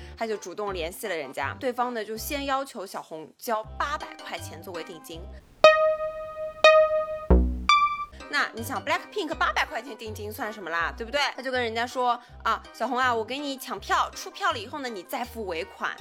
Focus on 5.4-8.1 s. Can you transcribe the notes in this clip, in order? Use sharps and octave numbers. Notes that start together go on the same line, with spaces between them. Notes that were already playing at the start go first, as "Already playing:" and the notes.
D#5
D#5
B1
D6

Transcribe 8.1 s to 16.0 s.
那你想 Black Pink 八百块钱定金算什么啦，对不对？他就跟人家说啊，小红啊，我给你抢票，出票了以后呢，你再付尾款。